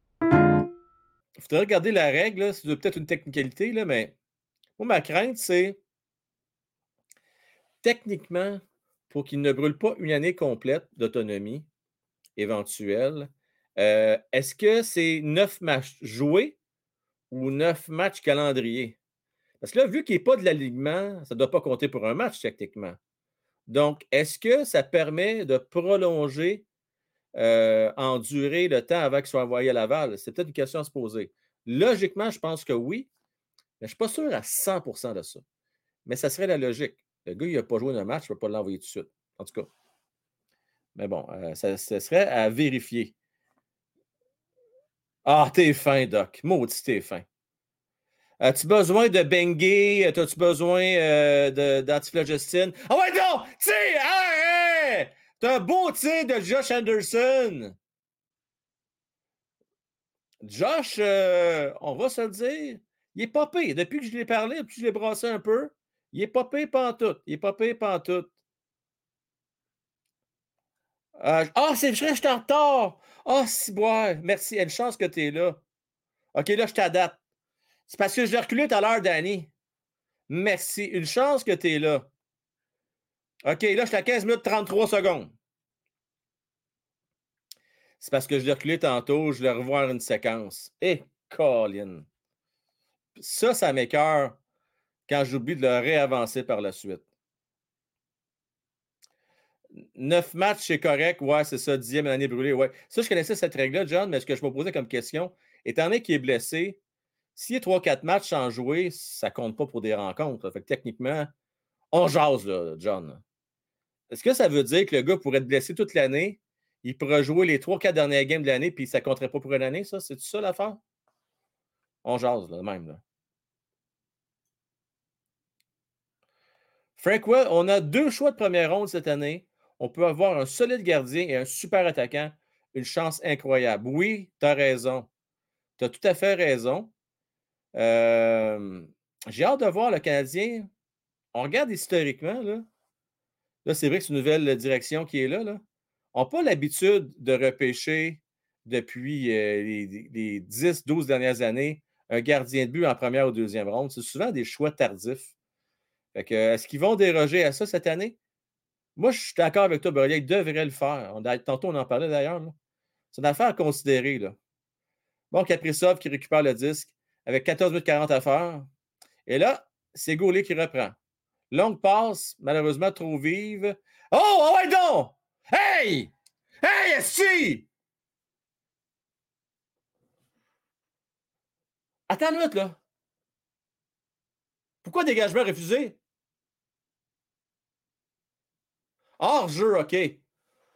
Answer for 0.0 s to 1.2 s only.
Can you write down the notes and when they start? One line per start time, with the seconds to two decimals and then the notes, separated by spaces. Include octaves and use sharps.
0.21 E4
0.31 F2 D3 F3 G#3 F4